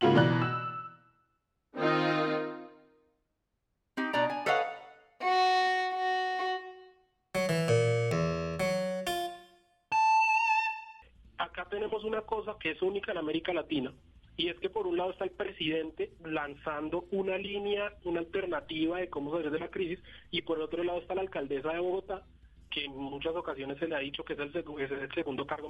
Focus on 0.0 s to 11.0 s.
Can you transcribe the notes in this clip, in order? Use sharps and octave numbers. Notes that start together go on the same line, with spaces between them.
G#2 C#3 A#3 F4 F#4 F#7
B2 E3 D5 A#5 F#6
E6
D#3 C4 D#4 F4
C4 D#4 G4
B2 D4 D5 A#5
G#5
A4 B4 C#5 D#5 F5 F#5
F#4
F#4
F#3
E3
A#2
E2
F#3
F4
A5